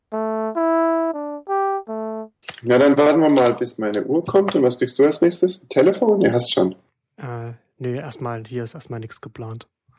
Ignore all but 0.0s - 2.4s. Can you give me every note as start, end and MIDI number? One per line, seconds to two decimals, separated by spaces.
0.13 0.50 57
0.56 1.11 64
1.13 1.37 62
1.48 1.78 67
1.88 2.22 57